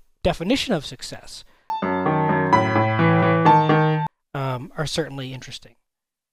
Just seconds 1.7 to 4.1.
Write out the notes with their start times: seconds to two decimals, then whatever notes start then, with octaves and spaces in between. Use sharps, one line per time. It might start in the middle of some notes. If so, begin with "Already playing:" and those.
Already playing: A5
1.82 F#2
2.06 D#3
2.29 F#2
2.53 A2 B5
2.75 A2
2.99 E3
3.22 E3
3.45 D#3 A5
3.69 D#3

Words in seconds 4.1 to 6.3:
um, are certainly interesting.